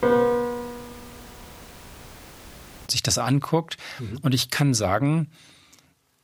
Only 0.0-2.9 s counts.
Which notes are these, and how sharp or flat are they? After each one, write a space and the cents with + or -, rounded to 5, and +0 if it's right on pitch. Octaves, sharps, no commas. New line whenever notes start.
B3 -40 C5 -30